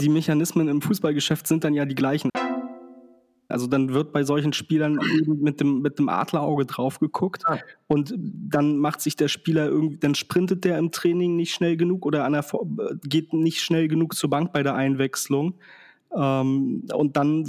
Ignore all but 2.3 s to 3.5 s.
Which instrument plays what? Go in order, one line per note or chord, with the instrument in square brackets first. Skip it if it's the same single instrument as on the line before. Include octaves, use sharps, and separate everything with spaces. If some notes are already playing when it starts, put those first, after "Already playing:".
[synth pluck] B3 C4 F4 E5